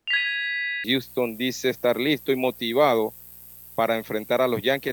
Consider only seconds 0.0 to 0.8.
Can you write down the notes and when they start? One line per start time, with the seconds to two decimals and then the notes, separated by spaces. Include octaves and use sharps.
0.07 F7
0.10 B6
0.13 G#6
0.16 D#7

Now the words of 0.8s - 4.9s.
Houston, dice estar listo y motivado para enfrentar a los Yankees.